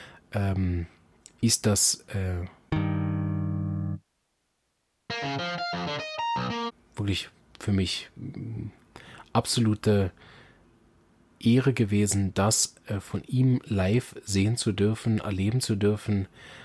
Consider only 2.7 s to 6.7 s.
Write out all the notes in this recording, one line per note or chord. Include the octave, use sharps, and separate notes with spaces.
G2 D#3
A#3
C#3
F3
F5
F2
D3
D#5
A#5
B1
A#3